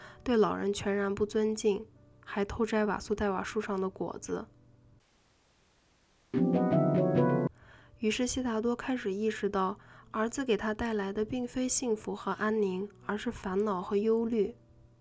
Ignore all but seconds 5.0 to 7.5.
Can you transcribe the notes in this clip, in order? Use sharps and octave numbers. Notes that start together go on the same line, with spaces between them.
F3 F#3 B3 C4 D4 G4
F#3 B4 D#5 F#5
D3 D#3 F3 D#4 E5
F3 F#4 C#5
C#3 B3 F4 B4
A4